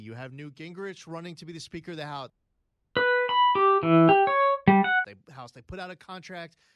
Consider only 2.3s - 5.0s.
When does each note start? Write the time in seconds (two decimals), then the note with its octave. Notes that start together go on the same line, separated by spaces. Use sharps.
2.97 B4
3.29 B5
3.55 G4
3.83 E3
4.09 G4
4.27 C#5
4.68 G3
4.84 F#5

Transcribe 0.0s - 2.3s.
You have Newt Gingrich running to be the Speaker of the House.